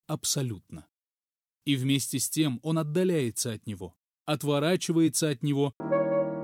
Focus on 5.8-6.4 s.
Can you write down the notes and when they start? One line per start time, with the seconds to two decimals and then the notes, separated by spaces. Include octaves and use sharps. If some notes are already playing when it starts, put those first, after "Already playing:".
Already playing: D#3 G3 A#3 C#4 E4
5.91 C#5
6.11 C#5